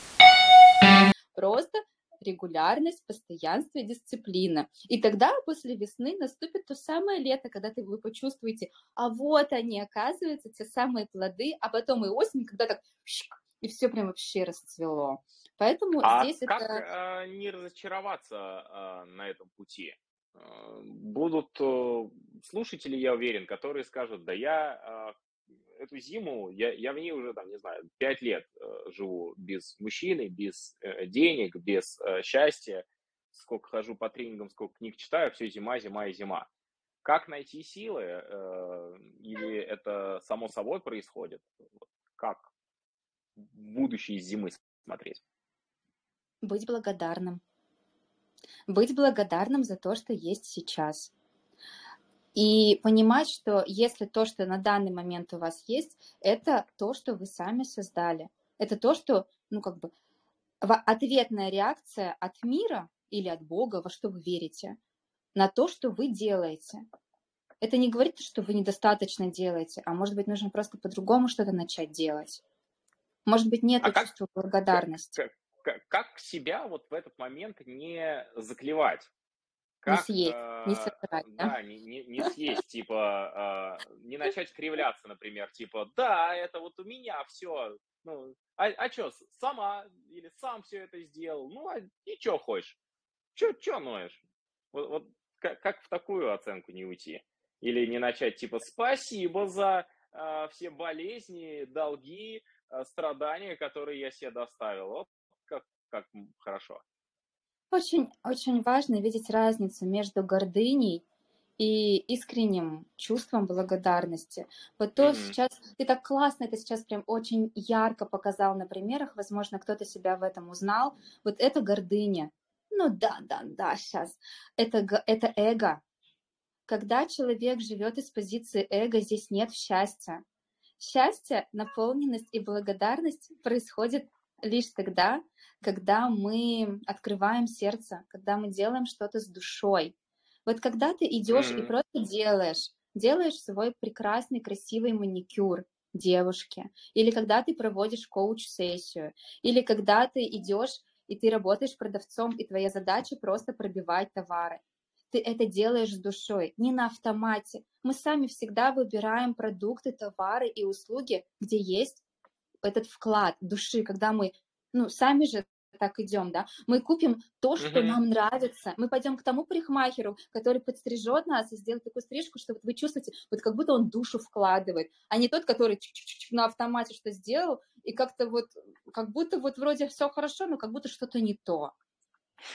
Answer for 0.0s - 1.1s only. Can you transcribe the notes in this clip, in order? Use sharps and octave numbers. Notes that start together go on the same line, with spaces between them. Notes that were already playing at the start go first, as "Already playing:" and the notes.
F#5
G3